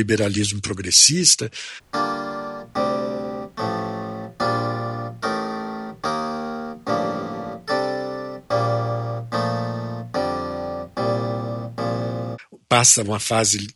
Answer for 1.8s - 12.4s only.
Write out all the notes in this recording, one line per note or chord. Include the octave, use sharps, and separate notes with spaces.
D3 G3 A#3 D4 F4
D2 C3 G3
A1 A2 F3 A3
A#1 A#2 G3 D4 F4
A1 A2 A3 D#4 A#4
D#2 D#3 A#3 D#4 A#4
A1 G2 D3 F3 A#3
C3 G3 D4 A4
A#1 A#2 G3 A#3
A#2 F3 A3 D#4
F2 D3 G3
C2 A#2 G3
C2 A#2 F3